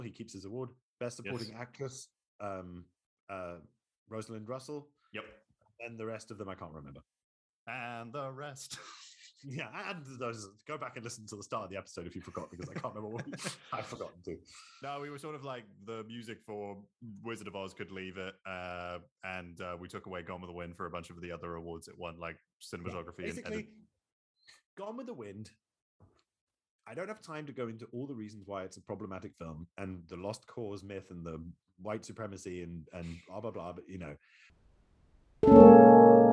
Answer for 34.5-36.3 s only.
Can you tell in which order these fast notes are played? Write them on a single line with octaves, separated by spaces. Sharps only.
A4 C#4 A#3 C#5 G#3